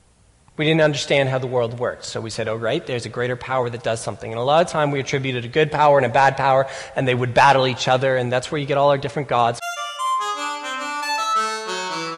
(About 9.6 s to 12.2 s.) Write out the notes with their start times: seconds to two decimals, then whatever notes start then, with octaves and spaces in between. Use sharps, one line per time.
9.62 F5
9.77 D5
9.98 C6
10.20 G#4
10.36 D4
10.64 C4
10.79 D4
11.02 A5
11.18 E5
11.35 A3
11.67 F#3
11.90 E3